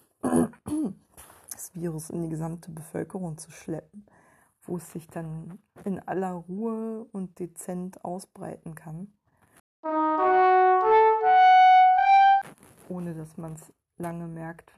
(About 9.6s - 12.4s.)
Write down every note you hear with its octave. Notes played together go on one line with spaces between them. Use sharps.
D#4
F#4
A4
F#5
G5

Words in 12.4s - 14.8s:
ohne dass man es lange merkt,